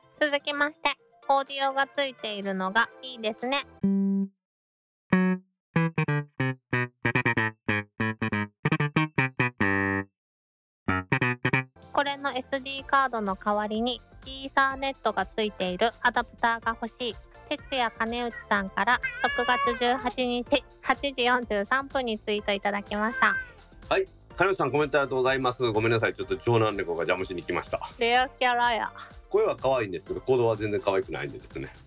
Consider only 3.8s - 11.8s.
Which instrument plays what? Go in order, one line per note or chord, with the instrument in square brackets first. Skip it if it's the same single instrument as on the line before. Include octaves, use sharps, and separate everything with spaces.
[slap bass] G3
F#3
E3
D#3
D3
C3
B2
A#2
B2
A#2
A2
G#2
A2
A2
G#2
D3
D#3
D3
D#3
C3
B2
G2
F#2
C3
B2
B2
C3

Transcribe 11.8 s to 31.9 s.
これの SD カードの代わりに、イーサーネットがついているアダプターが欲しい。哲也金内さんから6月18日8 時43分にツイートいただきました。金内さんコメントありがとうございます。ごめんなさいちょっと長男猫が邪魔しに来ました。レアキャラや。声は可愛いんですけど行動は全然可愛くないんでですね